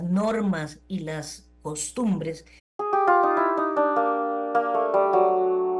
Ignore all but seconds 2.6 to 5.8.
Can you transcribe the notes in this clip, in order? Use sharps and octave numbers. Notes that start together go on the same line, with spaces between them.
G#4
G4
F4
D#4
E4
D#4
D4
A#3
A#3
A3
G3
F#3